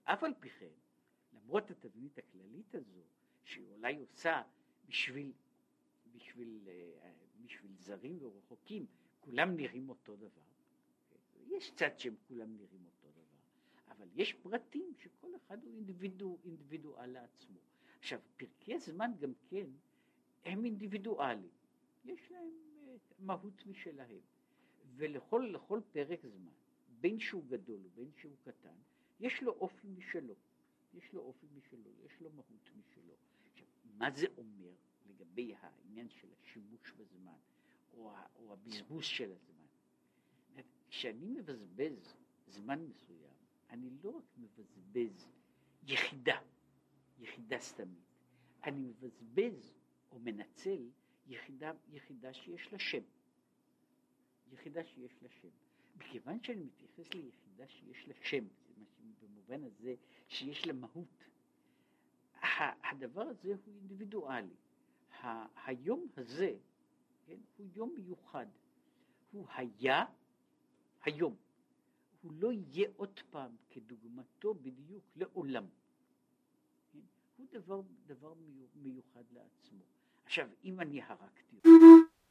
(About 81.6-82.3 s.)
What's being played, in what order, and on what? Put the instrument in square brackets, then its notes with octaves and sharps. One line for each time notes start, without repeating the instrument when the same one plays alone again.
[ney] E4
E4